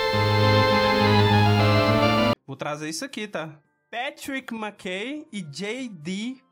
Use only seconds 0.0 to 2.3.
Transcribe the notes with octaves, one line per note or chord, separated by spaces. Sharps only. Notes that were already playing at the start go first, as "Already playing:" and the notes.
Already playing: A4 C5
G#2
C4
G#3
G#2
B5
A5
G#2 G#5
F5
D4 C5 E5
A2
D5 F5
B3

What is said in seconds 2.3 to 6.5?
Vou trazer isso aqui, tá? Patrick McKay e J.D.